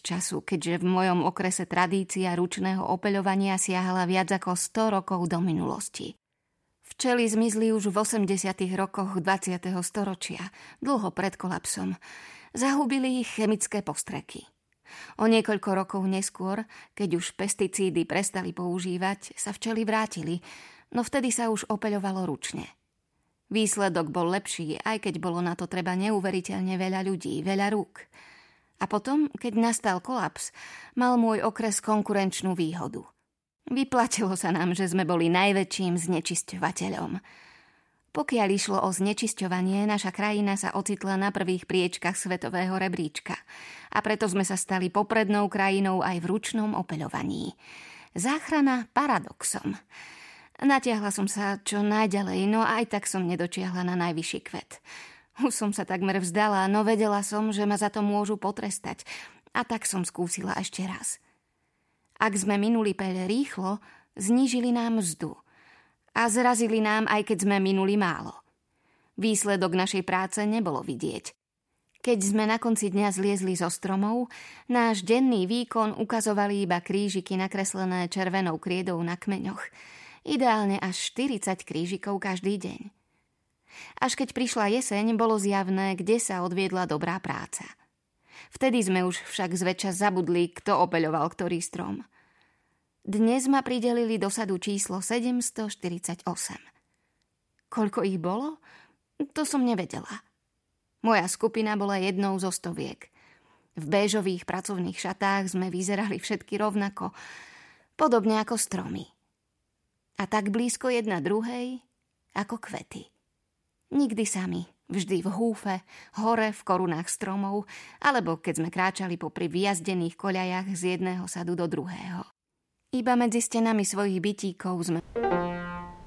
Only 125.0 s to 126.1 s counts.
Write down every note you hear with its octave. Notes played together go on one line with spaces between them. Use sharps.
A#3
G4
F3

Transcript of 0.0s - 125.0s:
času, keďže v mojom okrese tradícia ručného opeľovania siahala viac ako 100 rokov do minulosti. Včely zmizli už v 80. rokoch 20. storočia, dlho pred kolapsom. Zahubili ich chemické postreky. O niekoľko rokov neskôr, keď už pesticídy prestali používať, sa včely vrátili, no vtedy sa už opeľovalo ručne– Výsledok bol lepší, aj keď bolo na to treba neuveriteľne veľa ľudí, veľa rúk. A potom, keď nastal kolaps, mal môj okres konkurenčnú výhodu. Vyplatilo sa nám, že sme boli najväčším znečisťovateľom. Pokiaľ išlo o znečisťovanie, naša krajina sa ocitla na prvých priečkach svetového rebríčka a preto sme sa stali poprednou krajinou aj v ručnom opeľovaní. Záchrana paradoxom. Natiahla som sa čo najďalej, no aj tak som nedočiahla na najvyšší kvet. Už som sa takmer vzdala, no vedela som, že ma za to môžu potrestať. A tak som skúsila ešte raz. Ak sme minuli peľ rýchlo, znížili nám mzdu. A zrazili nám, aj keď sme minuli málo. Výsledok našej práce nebolo vidieť. Keď sme na konci dňa zliezli zo stromov, náš denný výkon ukazovali iba krížiky nakreslené červenou kriedou na kmeňoch– ideálne až 40 krížikov každý deň. Až keď prišla jeseň, bolo zjavné, kde sa odviedla dobrá práca. Vtedy sme už však zväčša zabudli, kto opeľoval ktorý strom. Dnes ma pridelili do sadu číslo 748. Koľko ich bolo? To som nevedela. Moja skupina bola jednou zo stoviek. V béžových pracovných šatách sme vyzerali všetky rovnako, podobne ako stromy a tak blízko jedna druhej ako kvety. Nikdy sami, vždy v húfe, hore v korunách stromov, alebo keď sme kráčali popri vyjazdených koľajach z jedného sadu do druhého. Iba medzi stenami svojich bytíkov sme